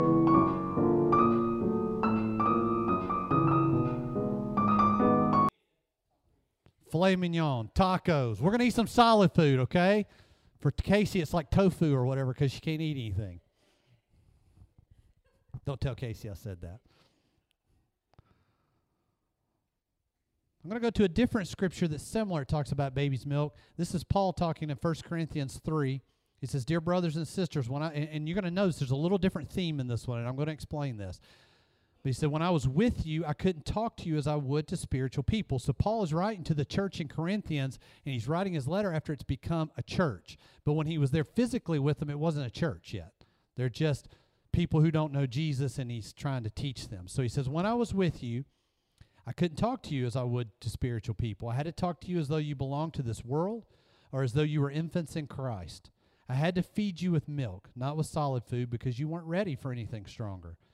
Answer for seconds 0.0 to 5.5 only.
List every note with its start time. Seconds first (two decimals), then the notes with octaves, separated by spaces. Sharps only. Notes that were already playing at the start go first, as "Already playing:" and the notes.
Already playing: C#3 E3 G#3 B3 C#6
0.27 C#6
0.34 F#2 D6
0.77 D3 F3 A#3
1.12 D6
1.18 A#2 D#6
1.61 F#3 A3
2.03 A2 E6
2.40 D6
2.46 F3 A#3 D#6
2.88 F#2 D#6
3.10 D6
3.31 C#3 E3 D#6
3.47 E6
3.51 D#6
3.73 B2
4.15 G#3 B3
4.57 G#2 D6
4.68 D#6
4.79 D6
5.00 D#3 G#3 B3
5.33 C#6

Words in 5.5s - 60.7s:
Filet mignon, tacos. We're going to eat some solid food, okay? For Casey, it's like tofu or whatever because she can't eat anything. Don't tell Casey I said that. I'm going to go to a different scripture that's similar. It talks about baby's milk. This is Paul talking in 1 Corinthians 3, He says, Dear brothers and sisters, when I, and, and you're going to notice there's a little different theme in this one, and I'm going to explain this. But he said, When I was with you, I couldn't talk to you as I would to spiritual people. So Paul is writing to the church in Corinthians, and he's writing his letter after it's become a church. But when he was there physically with them, it wasn't a church yet. They're just people who don't know Jesus, and he's trying to teach them. So he says, When I was with you, I couldn't talk to you as I would to spiritual people. I had to talk to you as though you belonged to this world or as though you were infants in Christ. I had to feed you with milk, not with solid food, because you weren't ready for anything stronger,